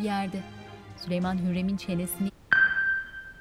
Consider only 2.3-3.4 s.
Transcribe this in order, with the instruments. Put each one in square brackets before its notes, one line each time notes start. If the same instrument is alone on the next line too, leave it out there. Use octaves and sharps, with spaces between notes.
[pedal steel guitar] G6